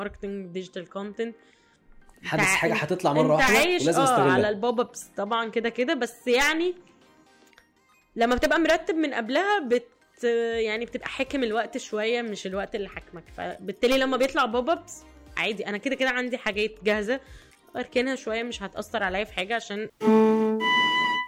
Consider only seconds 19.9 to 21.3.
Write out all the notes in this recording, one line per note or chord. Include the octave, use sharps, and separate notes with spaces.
A3
B5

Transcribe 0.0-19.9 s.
marketing digital content. حدث حاجة هتطلع مرة واحدة عايش ولازم آه على ال pop-ups طبعا كده كده. بس يعني لما بتبقى مرتب من قبلها بت يعني بتبقى حاكم الوقت شوية مش الوقت اللي حاكمك. فبالتالي لما بيطلع بوب أبس عادي أنا كده كده عندي حاجات جاهزة أركنها شوية مش هتأثر عليا في حاجة عشان